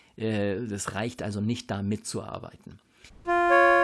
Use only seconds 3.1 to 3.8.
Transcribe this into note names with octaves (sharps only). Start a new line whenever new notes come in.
F4
C#5